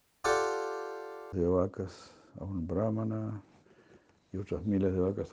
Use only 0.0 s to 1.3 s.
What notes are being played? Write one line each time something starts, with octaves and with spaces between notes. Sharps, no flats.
F4 G4 A4 D5 F#5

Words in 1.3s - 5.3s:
de vacas a un brahmana y otras miles de vacas